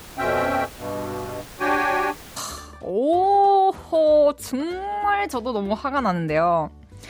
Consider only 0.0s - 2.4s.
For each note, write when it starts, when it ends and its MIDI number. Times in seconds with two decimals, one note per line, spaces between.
0.18 0.64 41
0.18 0.64 47
0.18 0.64 60
0.18 0.64 61
0.18 0.64 76
0.18 0.64 79
0.77 1.40 43
0.77 1.40 47
1.60 2.10 62
1.60 2.10 66
1.60 2.10 67
1.60 2.10 73
1.60 2.10 79
1.60 2.10 80